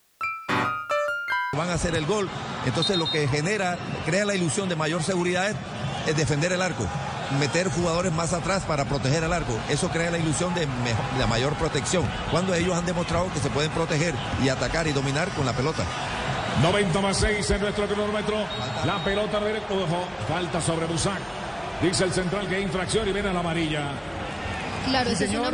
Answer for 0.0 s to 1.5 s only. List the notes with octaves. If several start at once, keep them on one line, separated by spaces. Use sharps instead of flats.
E6 D7
A1 G2 B2
D#6 F6
D5 D6 E6
F6
B5 G6 C7